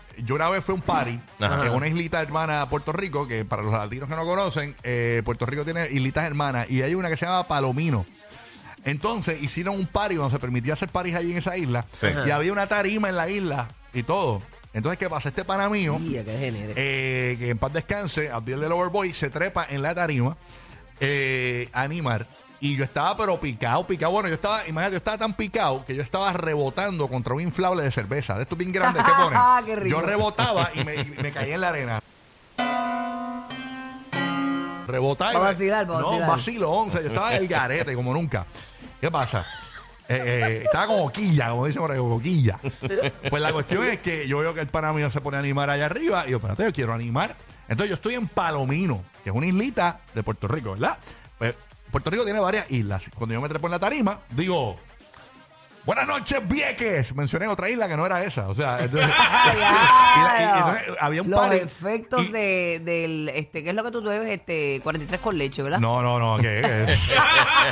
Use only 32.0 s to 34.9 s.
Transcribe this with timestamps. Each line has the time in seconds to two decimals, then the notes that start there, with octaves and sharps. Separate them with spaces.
32.58 B3 C4 F5 F#5
33.50 C4
34.13 F3 C#4